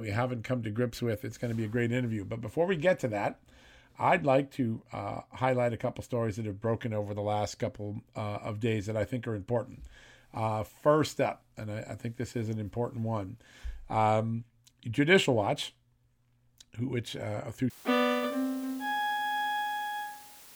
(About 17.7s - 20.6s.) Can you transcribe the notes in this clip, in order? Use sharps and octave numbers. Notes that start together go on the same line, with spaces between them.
B3 D5
C4
G#5